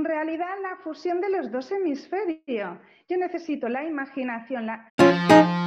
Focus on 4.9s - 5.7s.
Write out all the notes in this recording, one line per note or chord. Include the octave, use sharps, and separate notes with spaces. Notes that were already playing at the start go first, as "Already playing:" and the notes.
F3 C#4 F4
D#4 G#4